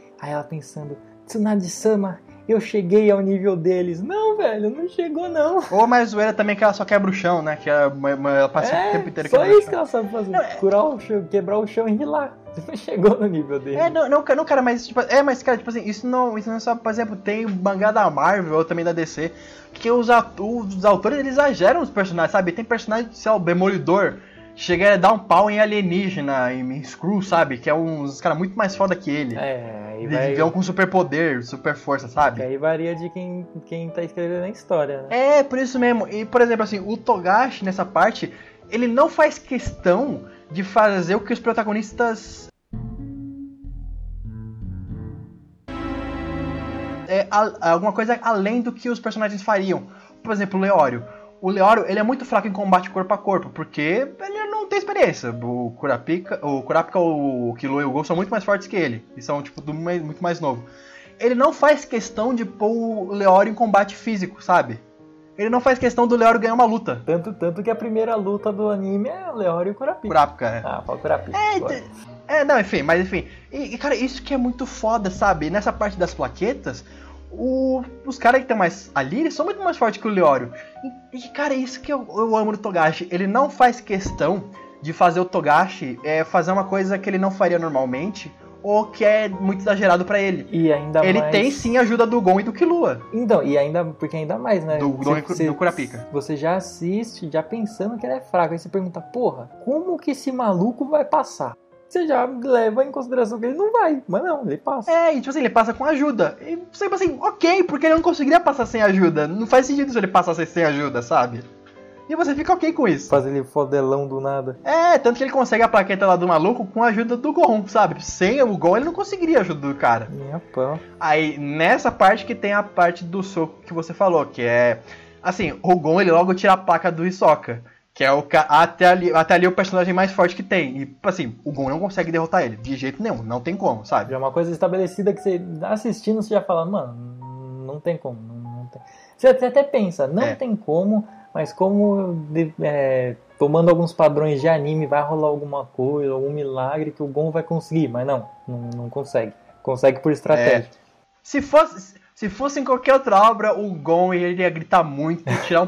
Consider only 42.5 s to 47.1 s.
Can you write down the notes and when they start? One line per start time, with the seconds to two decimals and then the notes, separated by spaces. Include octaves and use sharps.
42.73 E1 A#2 A3
42.98 C#4
43.64 E1
44.25 A2
44.61 D#1 F#2
44.87 F2 A2 D3
45.68 G#1 D#2 C4 C#4 E4 E5